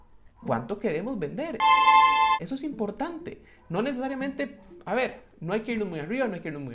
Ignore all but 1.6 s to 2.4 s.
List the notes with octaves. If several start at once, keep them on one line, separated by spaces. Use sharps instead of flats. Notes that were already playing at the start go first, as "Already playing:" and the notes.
Already playing: A5 C6